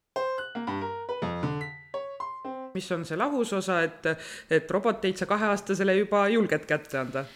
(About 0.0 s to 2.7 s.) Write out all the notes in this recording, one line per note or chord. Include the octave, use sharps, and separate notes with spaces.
C5
F#6
A#3
G2
A#4
B4
F2
D3
B6
C#5
C6
C4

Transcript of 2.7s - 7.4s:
mis on see lahusosa, et, et roboteid sa kaheaastasele juba julged kätte anda?